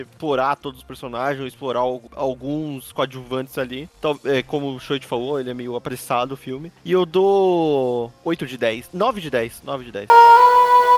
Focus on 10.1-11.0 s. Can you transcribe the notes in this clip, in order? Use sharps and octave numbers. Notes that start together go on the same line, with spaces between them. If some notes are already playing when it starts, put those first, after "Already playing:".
Already playing: A#4
B4